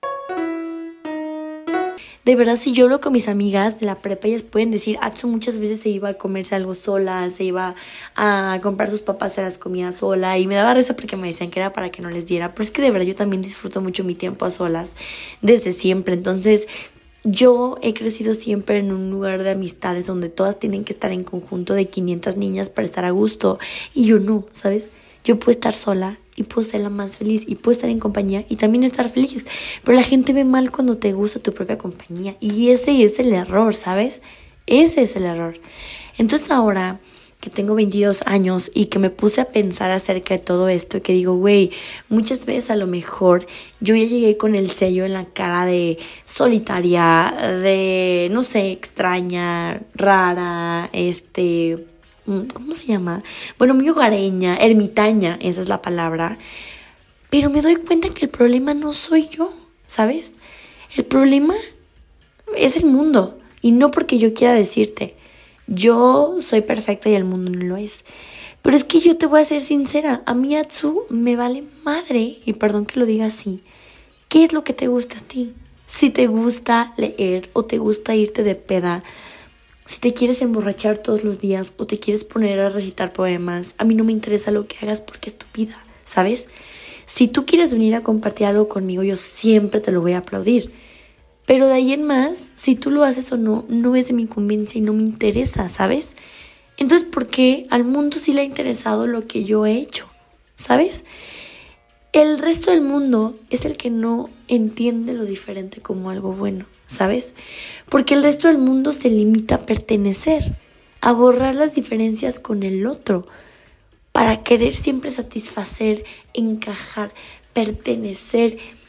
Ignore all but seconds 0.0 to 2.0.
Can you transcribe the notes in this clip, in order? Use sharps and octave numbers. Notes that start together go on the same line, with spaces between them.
C#5
F#4
E4
D#4
E4
F#4